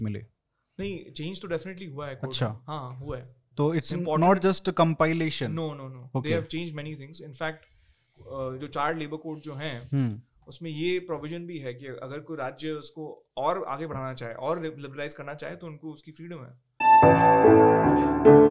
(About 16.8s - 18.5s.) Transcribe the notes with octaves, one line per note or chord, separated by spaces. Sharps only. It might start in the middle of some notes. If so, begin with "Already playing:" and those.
Already playing: A5
A1
A2 A3
D2
D3 A3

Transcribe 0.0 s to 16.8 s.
मिले। नहीं चेंज तो डेफिनेटली हुआ है अच्छा। हाँ हुआ है। तो it's not just compilation no no no they have change many things in fact जो चार्ड लेबर कोड जो हैं हम्म। उसमें ये प्रोविज़न भी है कि अगर कोई राज्य उसको और आगे बढ़ाना चाहे और लिबरलाइज करना चाहे तो उनको उसकी फ्रीडम है।